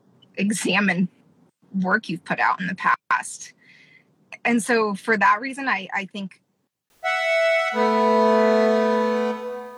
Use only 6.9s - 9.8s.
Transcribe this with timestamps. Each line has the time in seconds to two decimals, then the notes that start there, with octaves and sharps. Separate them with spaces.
7.04 E5 F#5
7.74 A3 B3